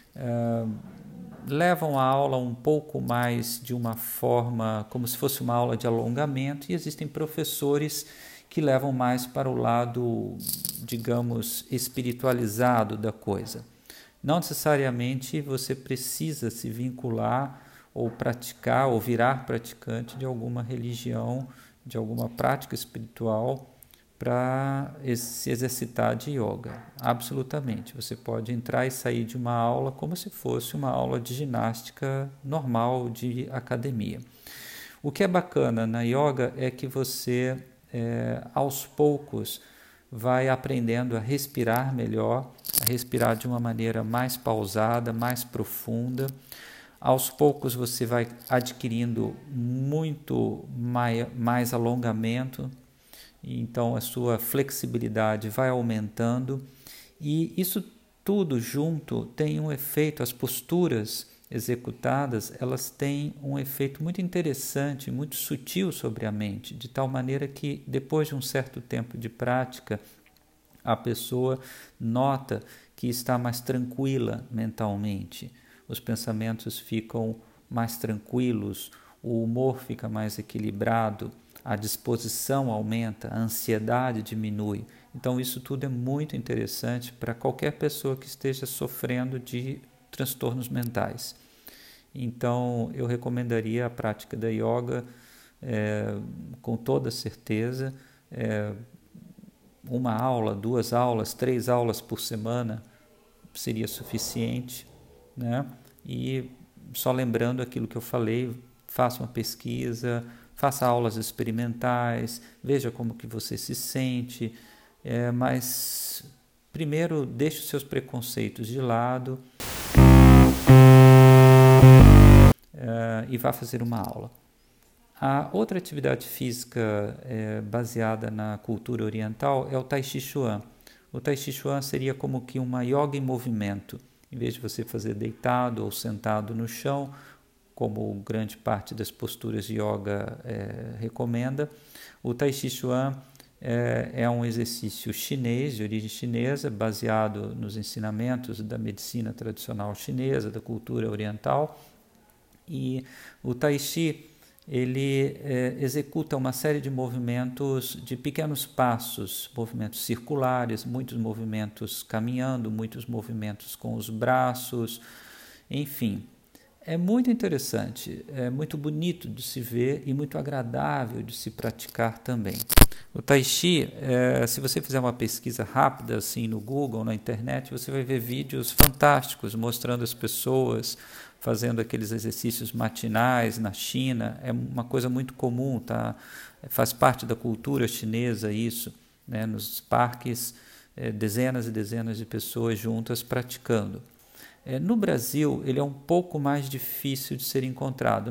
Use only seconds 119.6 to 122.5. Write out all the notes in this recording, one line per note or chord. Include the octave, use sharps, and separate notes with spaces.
C2
C3
C3
G1